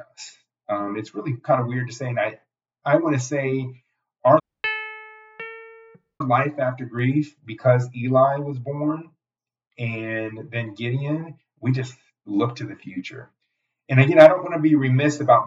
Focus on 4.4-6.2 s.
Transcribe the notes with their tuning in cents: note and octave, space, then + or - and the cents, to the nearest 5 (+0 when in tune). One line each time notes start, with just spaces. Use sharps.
A4 -25
A4 +45